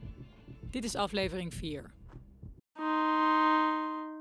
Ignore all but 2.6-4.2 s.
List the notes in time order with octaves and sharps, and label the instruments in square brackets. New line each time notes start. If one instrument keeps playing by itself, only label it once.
[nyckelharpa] D#4 C6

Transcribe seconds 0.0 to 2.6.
Dit is aflevering 4.